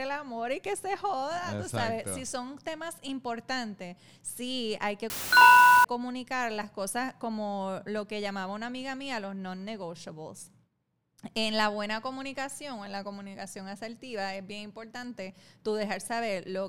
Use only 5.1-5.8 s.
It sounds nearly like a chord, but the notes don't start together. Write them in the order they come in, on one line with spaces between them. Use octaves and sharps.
F#6 B5 A#5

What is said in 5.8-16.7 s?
comunicar las cosas como lo que llamaba una amiga mía los non-negotiables. En la buena comunicación, en la comunicación asertiva, es bien importante tú dejar saber lo